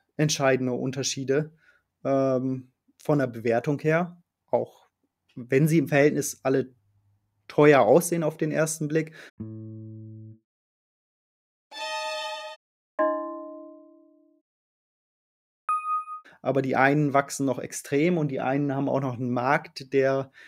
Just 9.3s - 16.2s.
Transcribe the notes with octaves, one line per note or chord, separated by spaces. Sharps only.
A2
D#5 A5
D4 E4 D#5 C6
D#6